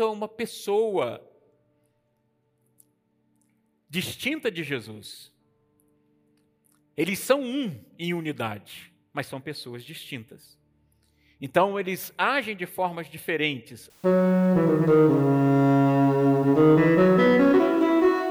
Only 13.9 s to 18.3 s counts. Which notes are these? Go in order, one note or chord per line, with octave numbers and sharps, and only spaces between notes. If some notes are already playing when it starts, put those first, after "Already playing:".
F#3
E3
D#3
E3
D#3
C#3
C#3
D#3
E3
F#3
B3
C#4
F#4
E4
E4
F#4